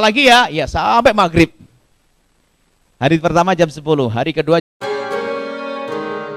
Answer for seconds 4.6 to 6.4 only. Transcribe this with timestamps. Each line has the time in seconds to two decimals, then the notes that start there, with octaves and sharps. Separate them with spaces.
4.81 G3 C#4 G#4
5.11 G3 A#3 C#4 C#5
5.88 D3 D#3 G#3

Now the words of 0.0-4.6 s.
lagi ya, ya sampai maghrib. Hari pertama jam 10, hari kedua